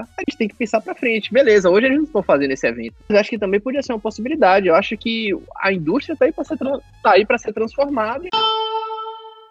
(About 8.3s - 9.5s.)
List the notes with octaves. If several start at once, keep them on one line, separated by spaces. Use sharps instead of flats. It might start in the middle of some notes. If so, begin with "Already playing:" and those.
A4